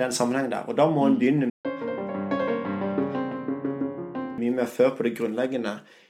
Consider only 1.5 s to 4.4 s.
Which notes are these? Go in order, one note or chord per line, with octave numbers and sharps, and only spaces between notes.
C#4 C5
A#3
C5
G3
C#5
G2
C#4 C#5
C5
A#3 C#5
G2
G3
C#3
C4
C4
C#3
C#3
C#3
F3
C4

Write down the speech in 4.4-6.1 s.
mye mer før på det grunnleggende.